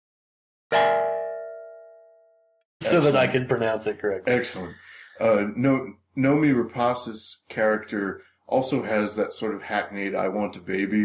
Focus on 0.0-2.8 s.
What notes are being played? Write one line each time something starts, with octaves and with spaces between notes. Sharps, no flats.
A#4 D5 E5 G5 G#5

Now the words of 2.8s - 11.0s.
so that I can pronounce it correctly. Excellent. Uh, no, Noomi Rapace's character also has that sort of hackneyed "I want a baby